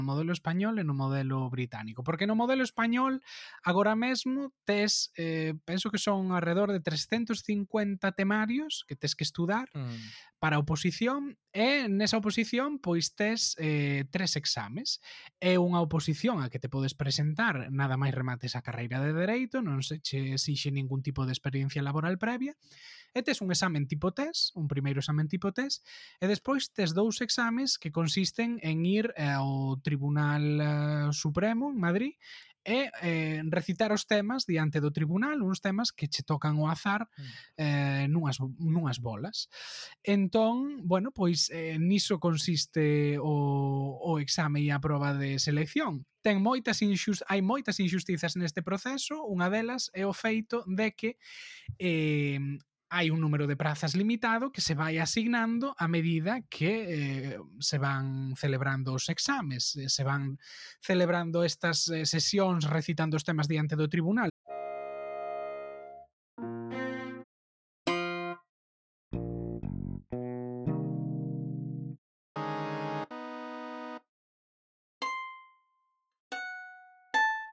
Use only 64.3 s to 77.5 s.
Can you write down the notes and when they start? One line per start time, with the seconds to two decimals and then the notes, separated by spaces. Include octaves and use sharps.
64.47 C#2 D#5 F5
66.38 A#2 A#3
66.71 C4
67.87 F3 F4
69.13 A#1 A#2
69.63 F#1
70.12 B2
70.66 C3 D#3 G3 A#3
72.36 D3 D#3 G#3 C#4 D#4 G#4
73.11 B3 D#4
75.02 C6
76.32 F#5
77.14 A5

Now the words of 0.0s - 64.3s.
modelo español e no modelo británico, porque no modelo español agora mesmo tes eh, penso que son alrededor de 350 temarios que tes que estudar mm. para oposición e nesa oposición pois tes eh, tres exames é unha oposición a que te podes presentar nada máis remates a carreira de Dereito, non se che exixe ningún tipo de experiencia laboral previa, e tes un examen tipo test, un primeiro examen tipo test, e despois tes dous exames que consisten en ir ao Tribunal eh, Supremo en Madrid é eh, recitar os temas diante do tribunal, uns temas que che tocan o azar mm. eh, nunhas, nunhas bolas. Entón, bueno, pois eh, niso consiste o, o exame e a proba de selección. Ten moitas injust, hai moitas injustizas neste proceso, unha delas é o feito de que eh, hai un número de prazas limitado que se vai asignando a medida que eh, se van celebrando os exames, eh, se van celebrando estas eh, sesións recitando os temas diante do tribunal.